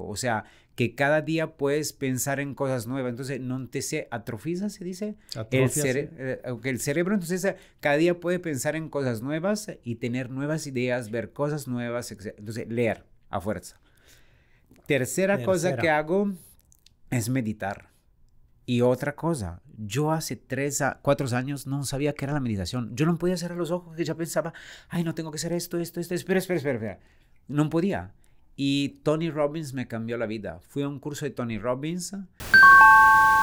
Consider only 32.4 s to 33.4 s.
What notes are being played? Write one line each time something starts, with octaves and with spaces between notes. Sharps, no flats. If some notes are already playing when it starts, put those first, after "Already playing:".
G6
C#6
G6
A5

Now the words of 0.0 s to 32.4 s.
O sea, que cada día puedes pensar en cosas nuevas. Entonces, no te se atrofiza, se dice. Atrofia, el, eh, el cerebro, entonces, eh, cada día puede pensar en cosas nuevas y tener nuevas ideas, ver cosas nuevas. Entonces, leer a fuerza. Tercera. cosa que hago es meditar. Y otra cosa, yo hace tres a cuatro años no sabía qué era la meditación. Yo no podía cerrar los ojos, que ya pensaba, ay, no tengo que hacer esto, esto, esto, espera, espera, espera, espera. No podía. Y Tony Robbins me cambió la vida. Fui a un curso de Tony Robbins,